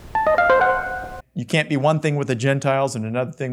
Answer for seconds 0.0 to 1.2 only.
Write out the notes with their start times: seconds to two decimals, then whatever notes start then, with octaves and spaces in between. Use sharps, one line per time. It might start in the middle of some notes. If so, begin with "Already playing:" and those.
0.15 A5
0.27 D#5
0.38 F5
0.50 C5
0.61 F#5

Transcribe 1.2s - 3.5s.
you can't be one thing with the Gentiles and another thing